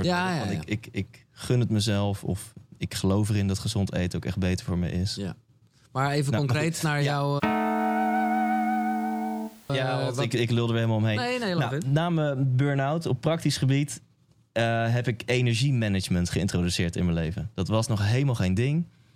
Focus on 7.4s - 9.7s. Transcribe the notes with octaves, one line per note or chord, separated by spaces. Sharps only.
A3 D#4 F#5